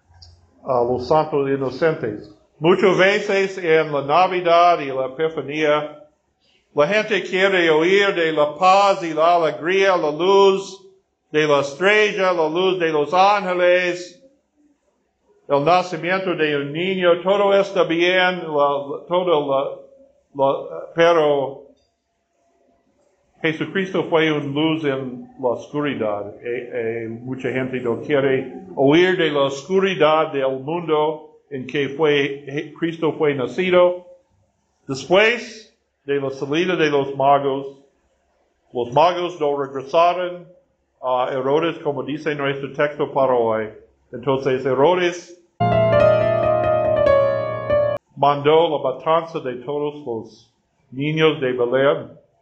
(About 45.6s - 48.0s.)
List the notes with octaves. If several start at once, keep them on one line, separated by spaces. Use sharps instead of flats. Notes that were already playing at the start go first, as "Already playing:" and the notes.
Already playing: A#2 F3 G#3 F5
E5
D5
D#5
E5
D#5
D#5
D#5
D5
C#5
D5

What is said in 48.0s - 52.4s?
mandó la matanza de todos los niños de Belén